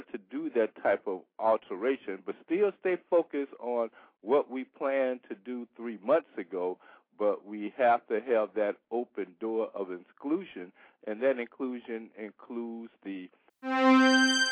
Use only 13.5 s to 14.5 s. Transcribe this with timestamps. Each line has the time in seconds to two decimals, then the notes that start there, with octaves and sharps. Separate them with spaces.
13.62 C4
13.92 G6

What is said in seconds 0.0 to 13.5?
to do that type of alteration, but still stay focused on what we planned to do three months ago, but we have to have that open door of inclusion, and that inclusion includes the